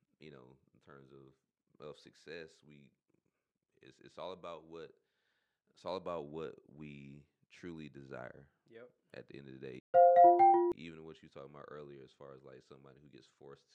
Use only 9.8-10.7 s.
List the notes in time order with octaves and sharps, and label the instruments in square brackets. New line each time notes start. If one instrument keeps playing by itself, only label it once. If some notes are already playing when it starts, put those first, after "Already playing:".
[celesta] C5 F5
F5
F4
G5
F4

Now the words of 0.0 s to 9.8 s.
you know, in terms of of success, we it's it's all about what it's all about what we truly desire Yep. at the end of the day.